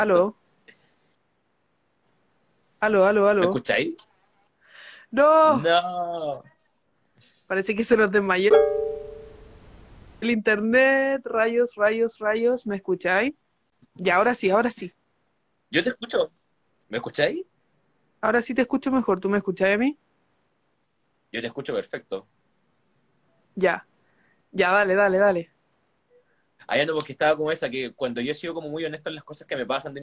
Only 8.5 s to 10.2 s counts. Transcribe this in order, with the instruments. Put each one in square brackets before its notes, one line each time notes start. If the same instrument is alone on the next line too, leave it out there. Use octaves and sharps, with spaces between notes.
[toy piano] G#4 A4 D5 G5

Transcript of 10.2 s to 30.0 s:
el internet. Rayos, rayos, rayos. ¿Me escucháis? Y ahora sí, ahora sí. Yo te escucho. ¿Me escucháis? Ahora sí te escucho mejor. ¿Tú me escucháis a mí? Yo te escucho perfecto. Ya. Ya, dale, dale, dale. Hay algo porque estaba como esa, que cuando yo he sido como muy honesto en las cosas que me pasan de